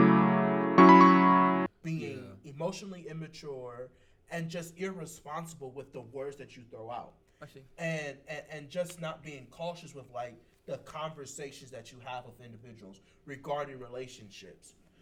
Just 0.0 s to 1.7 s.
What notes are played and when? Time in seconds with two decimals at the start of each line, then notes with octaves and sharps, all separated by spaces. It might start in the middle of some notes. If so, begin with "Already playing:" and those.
Already playing: C#3 F#3 A3 E4 D6
0.78 F#3 C#4 E4 C#6
0.89 B5
1.01 C#6